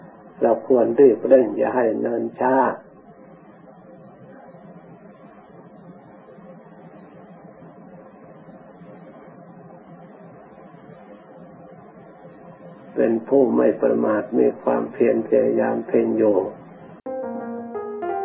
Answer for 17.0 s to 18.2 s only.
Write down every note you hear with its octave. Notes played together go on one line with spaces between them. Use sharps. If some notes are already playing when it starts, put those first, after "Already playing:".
C4
A#3
C4
A#3
A#3
G#4
F4
G4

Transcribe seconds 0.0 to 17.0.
เราควรรีบเร่งอย่าให้เนินช้าเป็นผู้ไม่ประมาทมีความเพียรพยายามเพ่งโย